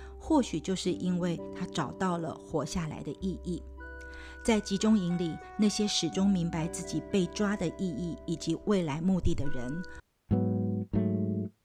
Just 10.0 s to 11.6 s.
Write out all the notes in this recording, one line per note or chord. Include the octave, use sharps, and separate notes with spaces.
G#2 F#3 B3
G#2 F#3 A3